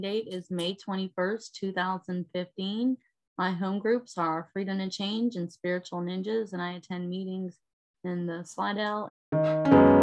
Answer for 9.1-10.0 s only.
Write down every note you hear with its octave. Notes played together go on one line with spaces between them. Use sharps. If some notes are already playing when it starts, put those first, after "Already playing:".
D#3
C#4
F#2 G#3 B3